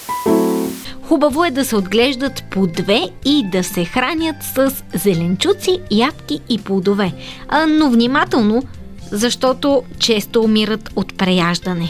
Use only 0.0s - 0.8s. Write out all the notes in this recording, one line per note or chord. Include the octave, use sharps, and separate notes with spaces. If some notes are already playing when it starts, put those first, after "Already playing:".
B5
F#3 A3 C4 E4